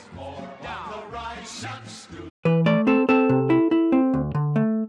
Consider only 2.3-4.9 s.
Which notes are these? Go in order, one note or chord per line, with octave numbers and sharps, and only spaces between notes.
E3 B4
A3 D5
C4 A4
C4 A4
C3
E4
E4
C4
D2
D3
A3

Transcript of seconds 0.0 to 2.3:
more Down. on the right. Six. through